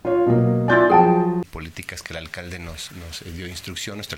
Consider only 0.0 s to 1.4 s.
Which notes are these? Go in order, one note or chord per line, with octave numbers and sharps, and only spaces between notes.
F4 C#5
B2 F#3 A#3
E4 F4 D5 G#5 G6 A6
F3 F#3 G#4 G5 A5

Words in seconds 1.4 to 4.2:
políticas que el alcalde nos, nos dio instrucción, nuestro